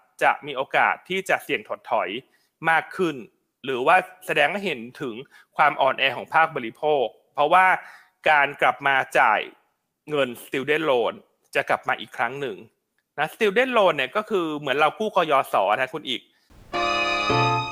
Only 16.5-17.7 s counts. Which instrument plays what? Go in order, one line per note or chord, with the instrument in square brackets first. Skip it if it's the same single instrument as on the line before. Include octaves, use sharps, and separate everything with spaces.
[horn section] G#2 D5 [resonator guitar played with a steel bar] F4 [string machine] D#6
[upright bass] B2 [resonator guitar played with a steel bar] C#4 F4 A4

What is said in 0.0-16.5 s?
จะมีโอกาสที่จะเสี่ยงถดถอยมากขึ้นหรือว่าแสดงให้เห็นถึงความอ่อนแอของภาคบริโภคเพราะว่าการกลับมาจ่าย เงิน student loan จะกลับมาอีกครั้งหนึ่ง นะ student loan เนี่ยก็คือเหมือนเรากู้กยศนะคุณอีก